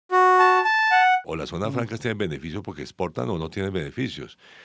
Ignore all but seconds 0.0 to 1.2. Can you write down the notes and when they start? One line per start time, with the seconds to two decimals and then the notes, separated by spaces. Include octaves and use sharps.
0.12 F#4
0.39 A5
0.65 A5
0.91 F#5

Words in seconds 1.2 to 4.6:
O las zonas francas tienen beneficios porque exportan o no tienen beneficios.